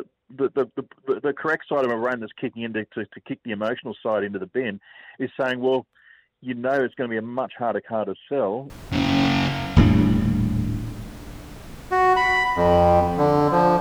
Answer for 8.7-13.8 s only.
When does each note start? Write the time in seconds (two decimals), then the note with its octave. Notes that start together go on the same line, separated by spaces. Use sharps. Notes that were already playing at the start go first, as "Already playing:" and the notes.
8.93 F#2 C#3
9.76 D#1 A2 G3 D4
11.91 F#4
12.16 B5
12.56 F2
13.18 D3
13.52 F3